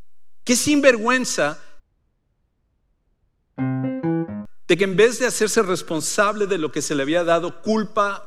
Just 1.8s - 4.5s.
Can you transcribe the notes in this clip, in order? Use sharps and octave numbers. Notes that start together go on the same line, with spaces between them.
C3
C4
E3
G#2